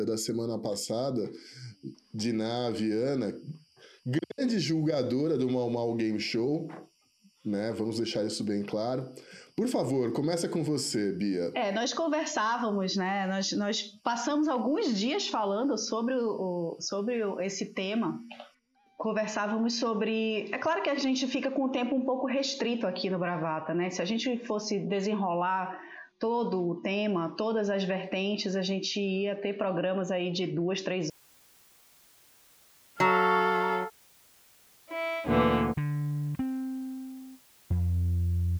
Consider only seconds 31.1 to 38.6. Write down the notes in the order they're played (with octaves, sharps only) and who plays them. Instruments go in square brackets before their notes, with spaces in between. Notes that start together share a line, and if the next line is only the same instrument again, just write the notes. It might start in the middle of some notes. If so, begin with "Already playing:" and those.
[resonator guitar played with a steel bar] F#3 [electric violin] A4 F5
[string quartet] E4
D2 A#2 D3 E3 B3
[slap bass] D3
C4
F2